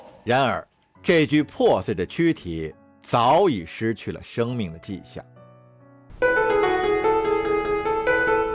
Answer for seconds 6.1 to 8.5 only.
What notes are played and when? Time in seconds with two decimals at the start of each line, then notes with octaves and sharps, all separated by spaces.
6.22 B4
6.36 A4
6.50 G#4
6.63 F#4
6.84 G#4
7.04 A4
7.25 G#4
7.45 G#4
7.65 G#4
7.85 A4
8.07 B4
8.27 A4